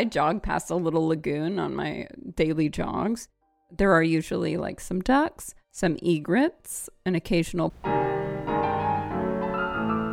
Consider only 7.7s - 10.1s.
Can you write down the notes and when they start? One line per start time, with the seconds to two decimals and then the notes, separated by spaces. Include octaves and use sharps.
7.84 C3 D#3 G3 G#5 A#5
8.47 G2 D#3 G#3 G#5 A#5
8.63 G5 A5
8.79 G#5 A#5
9.10 F#2 C#3 F#3 A3
9.41 A5 B5
9.54 E6
9.57 D#6 F6
9.74 A2 E3 A3 D#6 F6
9.89 D6 E6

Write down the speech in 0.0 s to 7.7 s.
jog past a little lagoon on my daily jogs. There are usually like some ducks, some egrets, an occasional